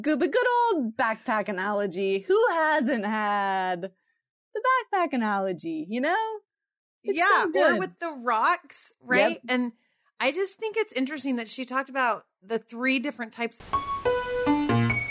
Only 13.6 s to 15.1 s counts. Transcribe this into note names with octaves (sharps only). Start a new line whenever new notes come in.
C#6
B4
D4
A#2
C#7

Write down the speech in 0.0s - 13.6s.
good, the good old backpack analogy. Who hasn't had the backpack analogy, you know? It's yeah, so or with the rocks, right? Yep. And I just think it's interesting that she talked about the three different types